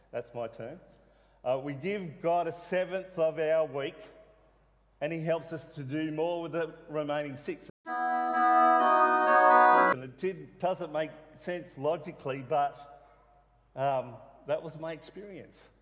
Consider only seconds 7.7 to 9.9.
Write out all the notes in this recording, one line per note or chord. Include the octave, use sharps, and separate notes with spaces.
B3 E4
B3 E4
B3 D#4 F#4 D#5
B3 D#4 F#4 C#5
B4
F#3 C#4 E4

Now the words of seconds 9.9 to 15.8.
And it did, doesn't make sense logically, but um, that was my experience.